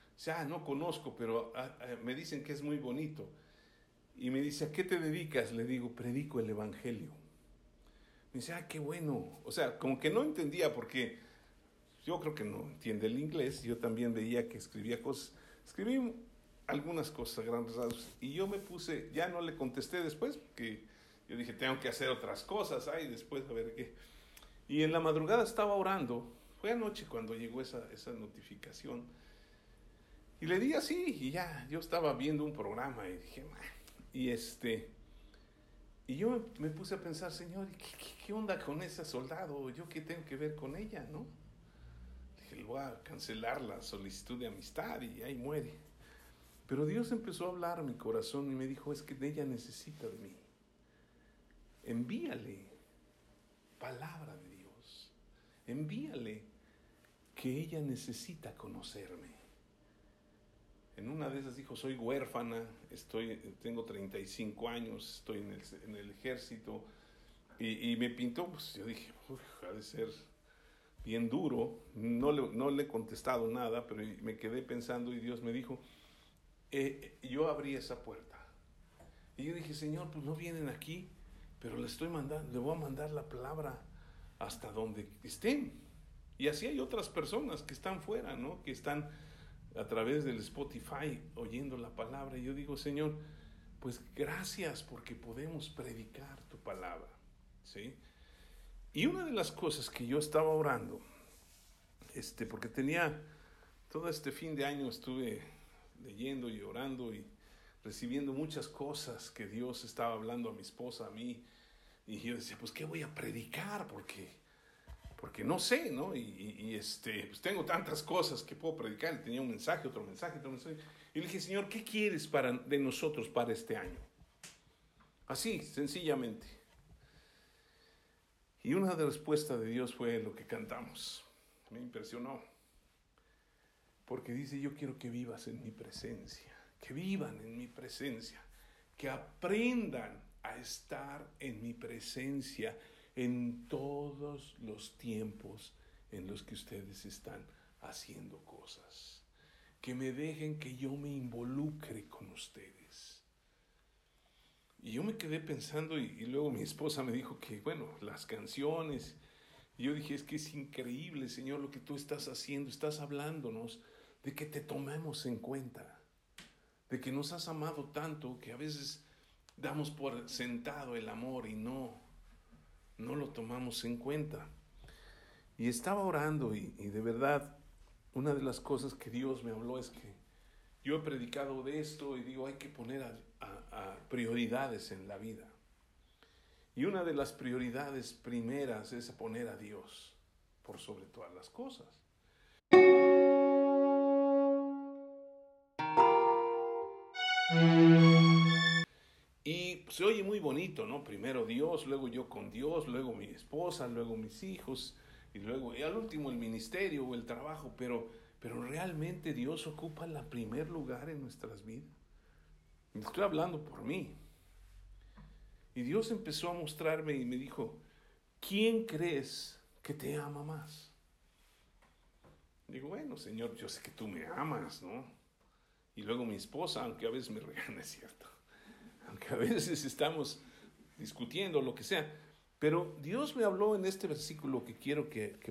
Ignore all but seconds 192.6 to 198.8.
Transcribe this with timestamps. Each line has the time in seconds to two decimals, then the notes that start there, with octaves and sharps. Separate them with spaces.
192.73 C#4 F#4
195.79 D#3
195.97 F4 G4 A#4 A#5 B5
197.13 F#5
197.49 E3
197.95 C#6
198.44 A6